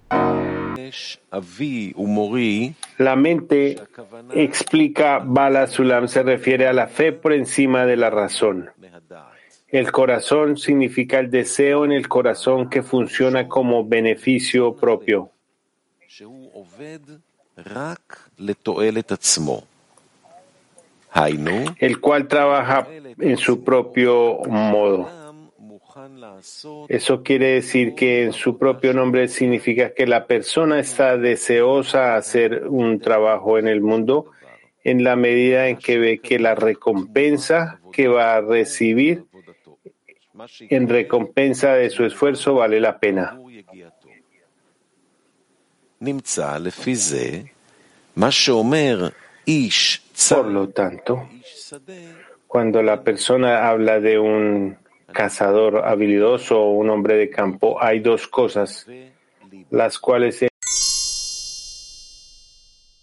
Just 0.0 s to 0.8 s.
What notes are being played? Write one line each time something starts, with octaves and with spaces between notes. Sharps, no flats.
F#1 F#2 F#3 A#3 D#4 F#5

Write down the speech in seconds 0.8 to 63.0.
La mente explica Bala Sulam se refiere a la fe por encima de la razón. El corazón significa el deseo en el corazón que funciona como beneficio propio. El cual trabaja en su propio modo. Eso quiere decir que en su propio nombre significa que la persona está deseosa de hacer un trabajo en el mundo en la medida en que ve que la recompensa que va a recibir en recompensa de su esfuerzo vale la pena. Por lo tanto, cuando la persona habla de un cazador habilidoso o un hombre de campo, hay dos cosas, las cuales